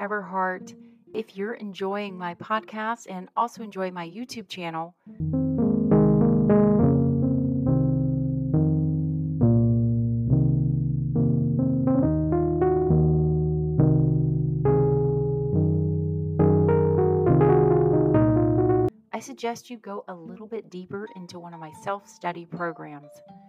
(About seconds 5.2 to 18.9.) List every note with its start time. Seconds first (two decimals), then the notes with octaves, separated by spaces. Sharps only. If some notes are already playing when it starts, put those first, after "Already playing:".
Already playing: F2 D#3
5.33 C4
5.58 A#3
5.62 G#3
5.91 C2 C3 D#3 G#3
6.21 A#3
6.49 G#3
6.79 F2 C#3 A#3
7.23 C4
7.66 C2 C3 D#3 C4
8.54 F2 D#3
9.41 C2 A#2 A#3
10.28 C2 C3 D#3
11.16 F2 C3 D#3 A#3
11.59 C4
11.87 C4
11.95 C#4
12.03 D#2 D#3 D#4
12.32 F4
12.62 F#4
12.90 D#2 D#3
13.78 C2 C3 D#3
14.65 C#2 C3 D#3 G#4
15.53 F#2 D#3
16.39 F#2 D#3 G#4
16.69 A#4
16.98 F#4
17.26 C2 C3 D#3 F4
17.41 G#4
17.49 F#4
17.71 F4
17.93 D#4
18.14 C2 A#2 D#4
18.36 F4
18.58 F#4
18.69 F#4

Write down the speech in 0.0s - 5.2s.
Everheart. If you're enjoying my podcast and also enjoy my YouTube channel,